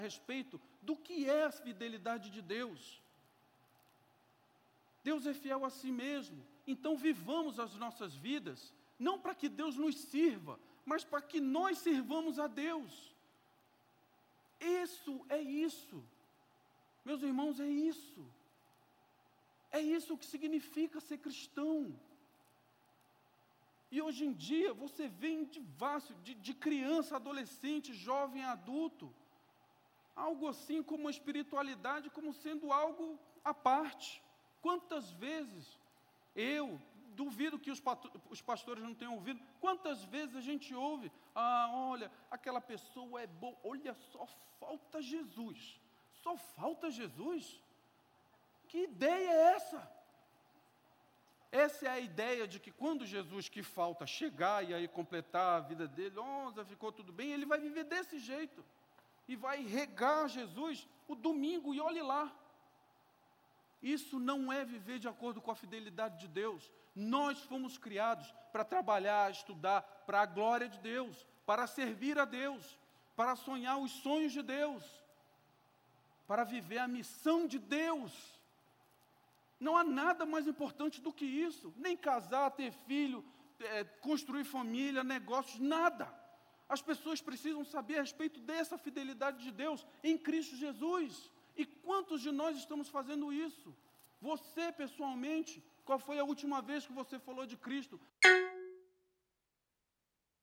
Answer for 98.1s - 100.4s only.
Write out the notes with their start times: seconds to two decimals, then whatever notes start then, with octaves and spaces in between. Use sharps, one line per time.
98.23 F#4 G#6 C7